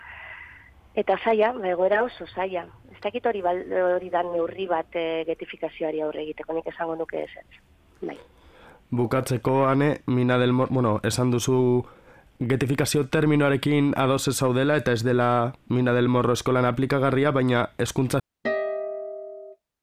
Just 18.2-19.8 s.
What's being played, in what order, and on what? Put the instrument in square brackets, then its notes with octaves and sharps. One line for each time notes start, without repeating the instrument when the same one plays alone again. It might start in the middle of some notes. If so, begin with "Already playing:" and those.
[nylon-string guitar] G4 D#5 E5